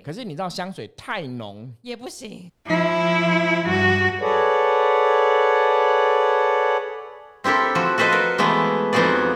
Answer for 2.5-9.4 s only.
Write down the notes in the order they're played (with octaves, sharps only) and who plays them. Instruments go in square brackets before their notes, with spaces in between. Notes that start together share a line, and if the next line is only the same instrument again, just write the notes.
[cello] F3 E4
G2 F#4
[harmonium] G#4 A4 B4 C#5 D5 F#5
[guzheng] C4 E4 G4 A4 A#4
F3 F#4
F#4 A4 B4 C5 D#5
A#4
E3 G#3 A3 B3 E4
F2 B3 D#4 F#4 G#4 D5